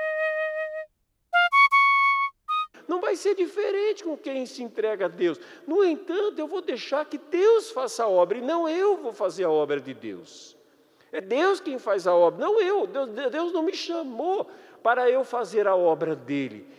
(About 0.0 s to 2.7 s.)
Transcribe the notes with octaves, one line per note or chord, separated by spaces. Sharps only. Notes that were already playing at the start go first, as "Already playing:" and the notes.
Already playing: D#5
F5
C#6
C#6
D#6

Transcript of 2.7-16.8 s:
Não vai ser diferente com quem se entrega a Deus. No entanto, eu vou deixar que Deus faça a obra e não eu vou fazer a obra de Deus. É Deus quem faz a obra, não eu. Deus, Deus não me chamou para eu fazer a obra dele.